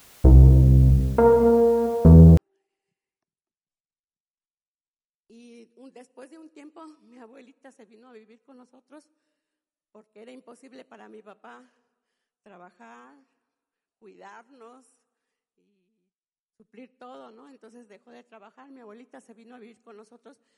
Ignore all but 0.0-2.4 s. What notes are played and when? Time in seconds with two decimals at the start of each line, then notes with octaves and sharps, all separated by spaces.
0.24 C2
1.18 A#3
2.05 E2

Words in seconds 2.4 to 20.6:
Y después de un tiempo, mi abuelita se vino a vivir con nosotros porque era imposible para mi papá trabajar, cuidarnos y suplir todo, ¿no? Entonces dejó de trabajar, mi abuelita se vino a vivir con nosotros,